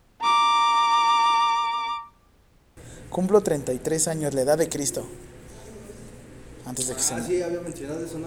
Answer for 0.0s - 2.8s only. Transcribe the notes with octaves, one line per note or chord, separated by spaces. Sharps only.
A#5 D6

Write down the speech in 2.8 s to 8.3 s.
Cumplo 33 años, la edad de Cristo. Antes de que se Ah, me... sí, había mencionado eso, ¿no?